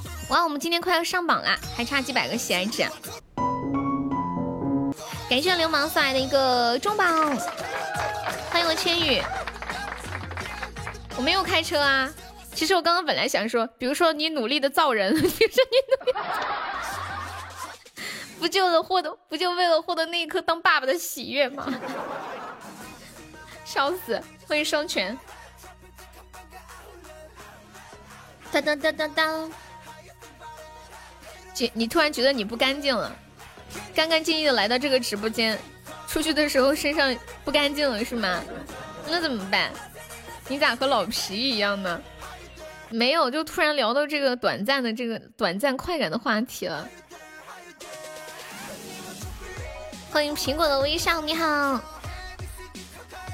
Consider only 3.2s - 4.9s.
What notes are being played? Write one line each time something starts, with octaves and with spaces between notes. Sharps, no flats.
F1 B5
C#3
C#6
F2
F3 B5
F1
C#3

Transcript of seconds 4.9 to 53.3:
感谢流氓送来的一个中榜，欢迎我千羽。我没有开车啊。其实我刚刚本来想说，比如说你努力的造人， 比如说你努力，不就了获得，不就为了获得那一刻当爸爸的喜悦吗？笑死！欢迎双全。当当当当当。姐，你突然觉得你不干净了，干干净净的来到这个直播间，出去的时候身上不干净了是吗？那怎么办？你咋和老皮一样呢？没有，就突然聊到这个短暂的这个短暂快感的话题了。欢迎苹果的微笑，你好。